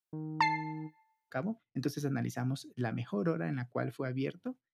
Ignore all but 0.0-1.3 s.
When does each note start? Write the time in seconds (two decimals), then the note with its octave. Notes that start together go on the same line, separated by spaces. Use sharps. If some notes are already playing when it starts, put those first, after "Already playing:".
0.13 D#3
0.41 A5 C7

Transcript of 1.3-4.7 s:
cabo. Entonces analizamos la mejor hora en la cual fue abierto